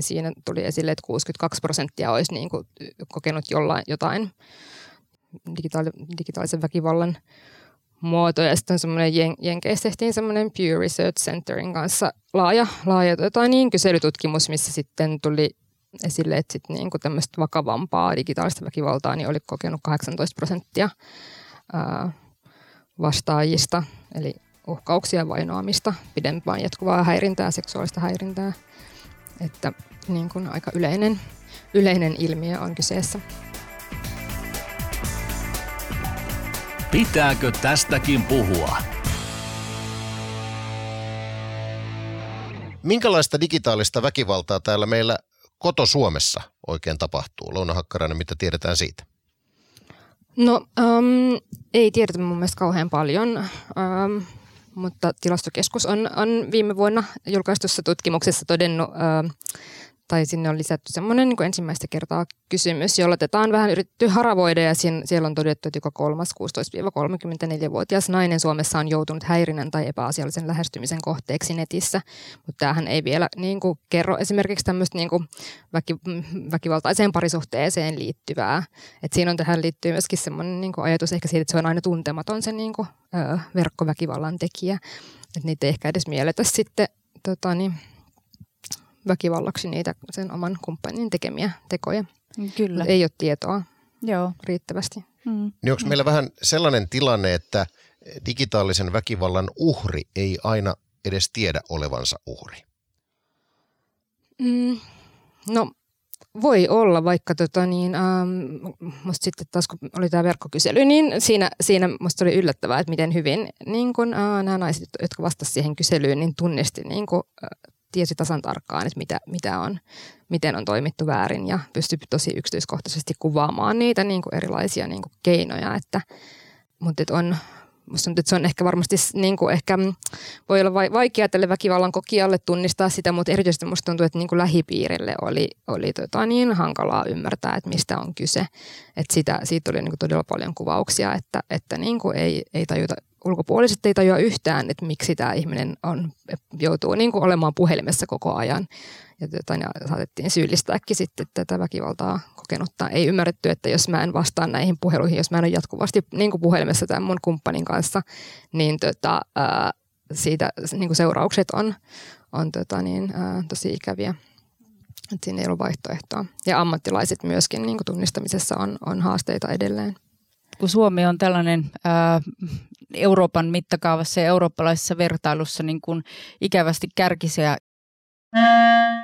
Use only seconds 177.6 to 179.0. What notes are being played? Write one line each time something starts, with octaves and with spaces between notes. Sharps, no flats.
A#3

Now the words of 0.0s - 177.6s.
siinä tuli esille, että 62 prosenttia olisi niin kuin kokenut jollain, jotain digitaali, digitaalisen väkivallan muotoja. Sitten on semmoinen Jen, Jenkeissä tehtiin semmoinen Pew Research Centerin kanssa laaja, laaja tota, niin, kyselytutkimus, missä sitten tuli esille, että sit niinku tämmöistä vakavampaa digitaalista väkivaltaa niin oli kokenut 18 prosenttia ää, vastaajista, eli uhkauksia, vainoamista, pidempään jatkuvaa häirintää, seksuaalista häirintää. Että niin kuin aika yleinen, yleinen ilmiö on kyseessä. Pitääkö tästäkin puhua? Minkälaista digitaalista väkivaltaa täällä meillä koto Suomessa oikein tapahtuu? Louna Hakkarainen, mitä tiedetään siitä? No um, ei tiedetä mun mielestä kauhean paljon, um, mutta tilastokeskus on, on viime vuonna julkaistussa tutkimuksessa todennut uh, tai sinne on lisätty semmoinen niin ensimmäistä kertaa kysymys, jolla on vähän yritetty haravoida ja siellä on todettu, että joka kolmas 16-34-vuotias nainen Suomessa on joutunut häirinnän tai epäasiallisen lähestymisen kohteeksi netissä, mutta tämähän ei vielä niin kuin, kerro esimerkiksi tämmöistä niin kuin, väki, väkivaltaiseen parisuhteeseen liittyvää. Et siinä on tähän liittyy myöskin semmoinen niin kuin, ajatus ehkä siitä, että se on aina tuntematon se niin kuin, ö, verkkoväkivallan tekijä, että niitä ei ehkä edes mielletä sitten tota, niin, väkivallaksi niitä sen oman kumppanin tekemiä tekoja. Kyllä. Ei ole tietoa Joo. riittävästi. Mm. Niin onko meillä vähän sellainen tilanne, että digitaalisen väkivallan uhri ei aina edes tiedä olevansa uhri? Mm, no voi olla, vaikka tota niin, ähm, musta sitten taas kun oli tämä verkkokysely, niin siinä, siinä musta oli yllättävää, että miten hyvin niin kun, äh, nämä naiset, jotka vastasivat siihen kyselyyn, niin tunnisti niin kun, äh, tiesi tasan tarkkaan, että mitä, mitä on, miten on toimittu väärin ja pystyi tosi yksityiskohtaisesti kuvaamaan niitä niin kuin erilaisia niin kuin keinoja, että, mutta että on, Musta että se on ehkä varmasti, niin kuin ehkä voi olla vaikea tälle väkivallan kokijalle tunnistaa sitä, mutta erityisesti musta tuntuu, että niin kuin lähipiirille oli, oli tota niin hankalaa ymmärtää, että mistä on kyse. Että sitä, siitä oli niin kuin todella paljon kuvauksia, että, että niin kuin ei, ei tajuta ulkopuoliset ei tajua yhtään, että miksi tämä ihminen on, joutuu niin kuin olemaan puhelimessa koko ajan. Ja, ja saatettiin syyllistääkin sitten tätä väkivaltaa kokenutta. Ei ymmärretty, että jos mä en vastaa näihin puheluihin, jos mä en ole jatkuvasti niin kuin puhelimessa tämän mun kumppanin kanssa, niin tota, ää, siitä niin kuin seuraukset on, on tota, niin, ää, tosi ikäviä. Et siinä ei ollut vaihtoehtoa. Ja ammattilaiset myöskin niin kuin tunnistamisessa on, on haasteita edelleen kun Suomi on tällainen ää, Euroopan mittakaavassa ja eurooppalaisessa vertailussa niin kuin ikävästi kärkisiä